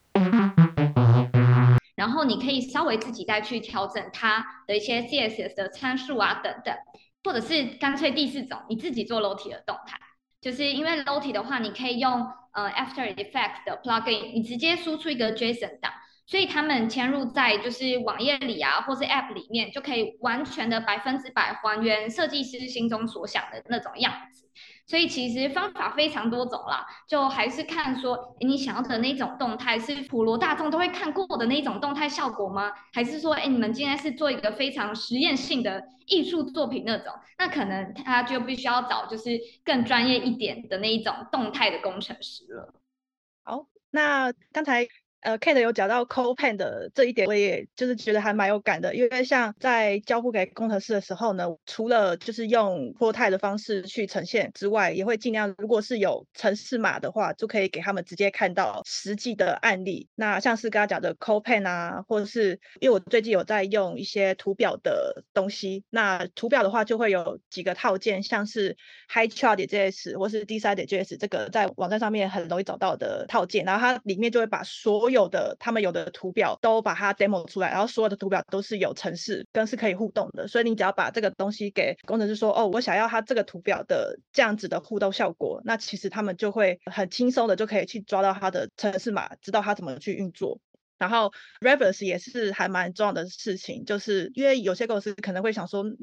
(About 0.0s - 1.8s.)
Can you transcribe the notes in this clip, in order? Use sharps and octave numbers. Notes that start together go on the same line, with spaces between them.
G3
F#3
A#3
G3
E3
D3
B2
A#2
B2
B2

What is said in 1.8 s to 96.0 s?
然后你可以稍微自己再去调整它的一些 CSS 的参数啊等等，或者是干脆第四种，你自己做 Lottie 的动态，就是因为 Lottie 的话，你可以用呃 After Effects 的 plugin，你直接输出一个 JSON 档，所以他们嵌入在就是网页里啊，或是 App 里面，就可以完全的百分之百还原设计师心中所想的那种样子。所以其实方法非常多种啦，就还是看说，诶，你想要的那种动态是普罗大众都会看过的那种动态效果吗？还是说，诶，你们今天是做一个非常实验性的艺术作品那种？那可能他就必须要找就是更专业一点的那一种动态的工程师了。好，那刚才 呃，Kate 有讲到 c o p e n 的这一点，我也就是觉得还蛮有感的，因为像在交付给工程师的时候呢，除了就是用 PPT 的方式去呈现之外，也会尽量如果是有程式码的话，就可以给他们直接看到实际的案例。那像是刚刚讲的 c o p e n 啊，或者是因为我最近有在用一些图表的东西，那图表的话就会有几个套件，像是 HighChart.js 或是 Design.js 这个在网站上面很容易找到的套件，然后它里面就会把所有有的他们有的图表都把它 demo 出来，然后所有的图表都是有城市跟是可以互动的，所以你只要把这个东西给工程师说，哦，我想要它这个图表的这样子的互动效果，那其实他们就会很轻松的就可以去抓到它的城市码，知道它怎么去运作。然后 reference 也是还蛮重要的事情，就是因为有些公司可能会想说，